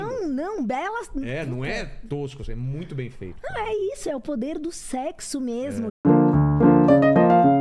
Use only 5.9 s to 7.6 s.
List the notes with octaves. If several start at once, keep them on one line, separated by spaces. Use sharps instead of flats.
D3 F3 A#3
D2
D3 F3 A#3
C#3 D5
D#5
F3 A#3 D#5
F5
C#3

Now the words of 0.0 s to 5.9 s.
não, não. Belas. É, não é tosco, é muito bem feito. Não, é isso, é o poder do sexo mesmo.